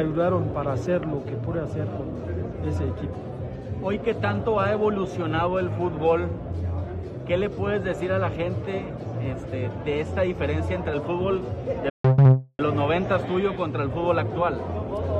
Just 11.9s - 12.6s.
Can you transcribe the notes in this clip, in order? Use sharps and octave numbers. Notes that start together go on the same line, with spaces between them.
C3
C#3
C3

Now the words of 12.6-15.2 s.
los 90 tuyo contra el fútbol actual?